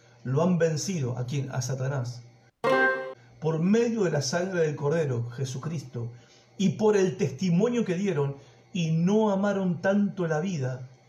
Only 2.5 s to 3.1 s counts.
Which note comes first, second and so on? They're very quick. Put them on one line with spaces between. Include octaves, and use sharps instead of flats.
A#3 C5 C4 G4